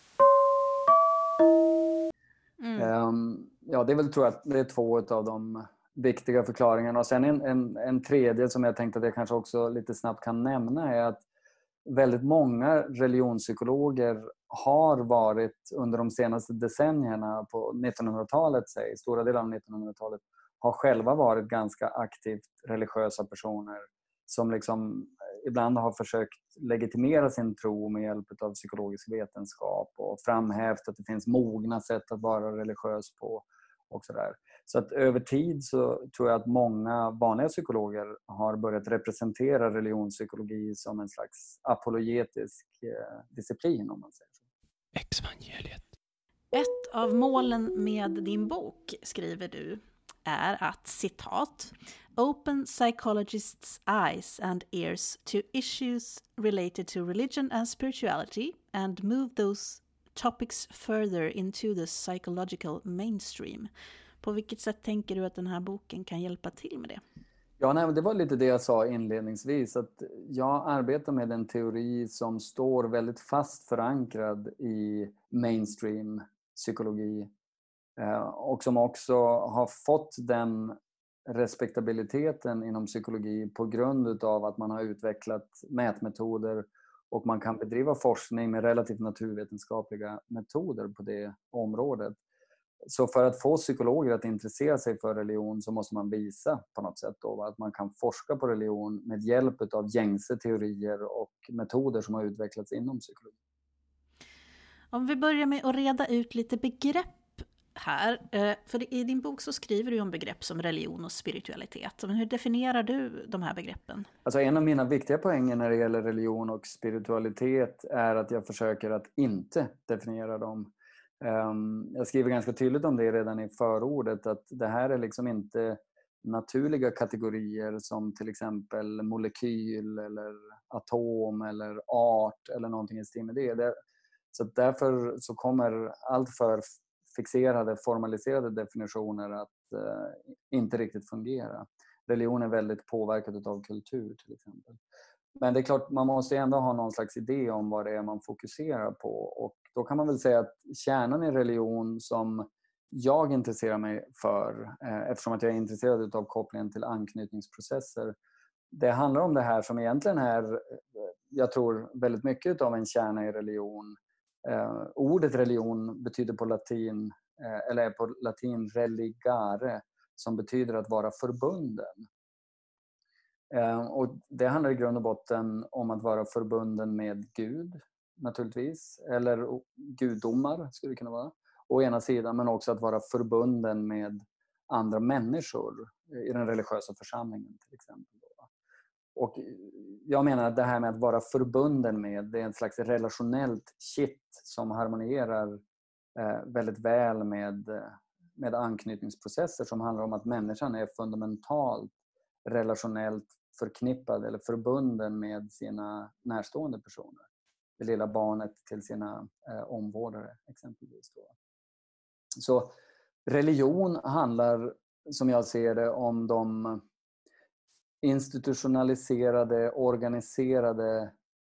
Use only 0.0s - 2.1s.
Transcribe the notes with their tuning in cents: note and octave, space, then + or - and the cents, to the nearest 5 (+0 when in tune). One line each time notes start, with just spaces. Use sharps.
C#5 +0 C6 +0
E5 +0 D6 -35
E4 +10 D#5 +30